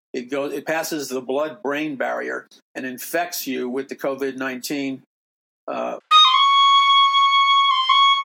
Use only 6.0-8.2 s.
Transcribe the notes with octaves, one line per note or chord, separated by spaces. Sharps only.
D#6
C6
C#6
C#6
C6
C#6